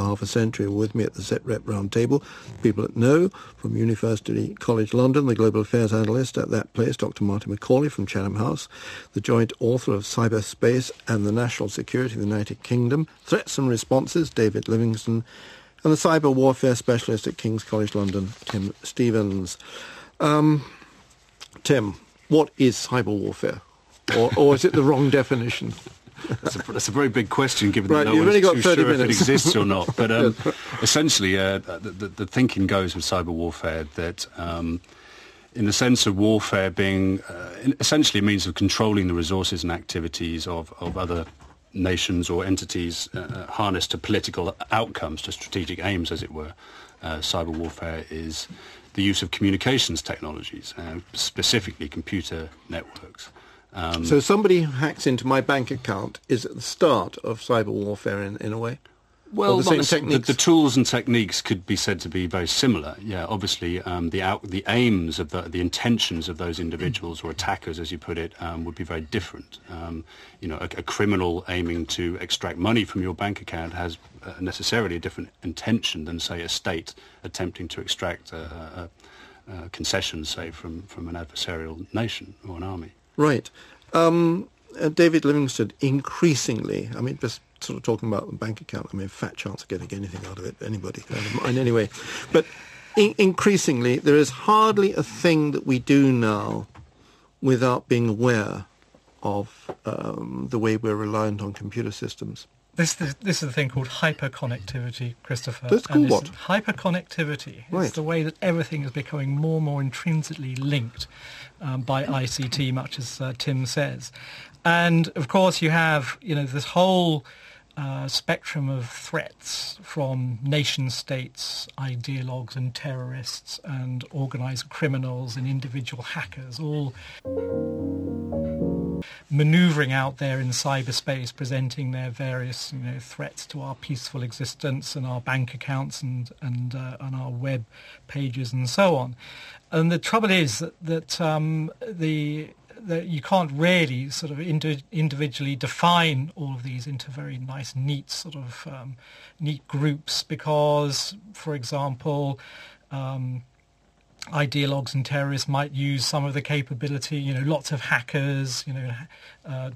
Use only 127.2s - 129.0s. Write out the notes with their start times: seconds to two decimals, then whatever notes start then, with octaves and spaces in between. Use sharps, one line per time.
127.25 F#2 C5
127.37 A#4
127.49 D#3 A#3 C5
127.79 F#2
128.05 D#3 A#3
128.32 D#2 C#5
128.58 C#3 F3 A#3